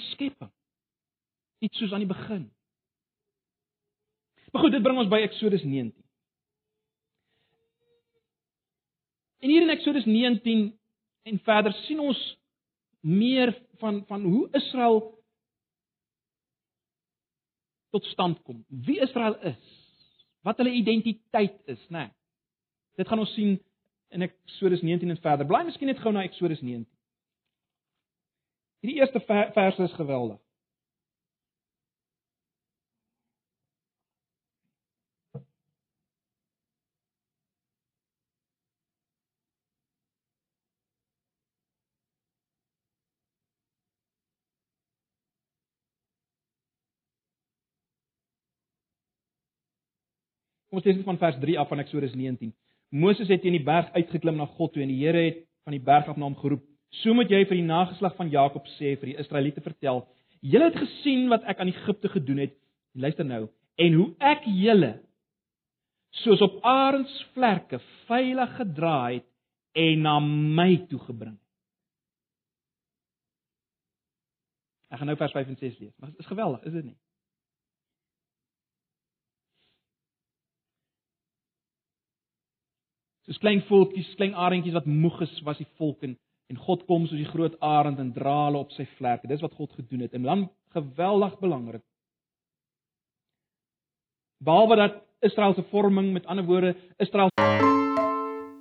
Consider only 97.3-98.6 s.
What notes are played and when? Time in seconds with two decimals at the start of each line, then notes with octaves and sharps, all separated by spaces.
97.38 G#2 C#5 A5
97.60 C#4 A4 C6
97.97 E5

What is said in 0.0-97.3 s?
skepping. Iets soos aan die begin. Maar goed, dit bring ons by Eksodus 19. En hier in Eksodus 19 en verder sien ons meer van van hoe Israel tot stand kom. Wie Israel is, wat hulle identiteit is, né? Nee. Dit gaan ons sien in Eksodus 19 en verder. Bly miskien net gou na Eksodus 19. Hierdie eerste verse is geweldig. Kom ons lees dit van vers 3 af van Eksodus 19. Moses het teen die berg uitgeklim na God toe en die Here het van die berg af na hom geroep: "So moet jy vir die nageslag van Jakob sê vir die Israeliete vertel: Julle het gesien wat ek aan Egipte gedoen het. Luister nou, en hoe ek julle soos op arensvlerke veilig gedra het en na my toe gebring het." Ek gaan nou vers 5 en 6 lees. Maar dit is geweldig, is dit nie? Soos klein voeltjies, klein arendjies wat moeg is, was die volk en en God kom soos die groot arend en dra hulle op sy vlerke. Dis wat God gedoen het. En dan geweldig belangrik. Behalwe dat Israel se vorming, met ander woorde, Israel